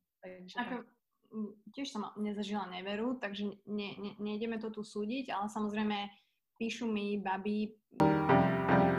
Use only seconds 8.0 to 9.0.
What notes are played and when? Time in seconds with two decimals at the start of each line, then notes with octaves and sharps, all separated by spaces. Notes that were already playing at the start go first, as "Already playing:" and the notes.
Already playing: D#2 D#3 G3 A#4
8.29 F2 C3 G3
8.68 F2 C3 G3